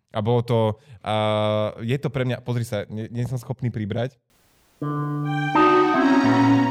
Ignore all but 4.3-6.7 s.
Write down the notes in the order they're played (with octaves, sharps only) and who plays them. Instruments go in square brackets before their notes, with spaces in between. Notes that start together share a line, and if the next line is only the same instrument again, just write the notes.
[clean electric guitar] D3
[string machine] G5
[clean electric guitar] D#4 D5 A5 [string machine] F#4
[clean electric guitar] C4 E4 [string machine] C#4 A#5
[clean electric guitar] A#2 B3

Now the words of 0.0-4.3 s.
A bolo to, uh, je to pre mňa, pozri sa, nie, nie som schopný pribrať,